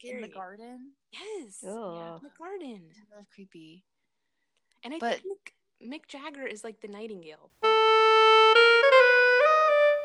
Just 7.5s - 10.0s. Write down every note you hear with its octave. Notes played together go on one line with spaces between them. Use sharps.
A4
A#4
C#5
C5
B4
D5
D#5
D5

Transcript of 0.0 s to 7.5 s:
scary. in the garden. Yes. Ugh. In the garden. That's creepy. And I But- think Mick, Jagger is like the Nightingale.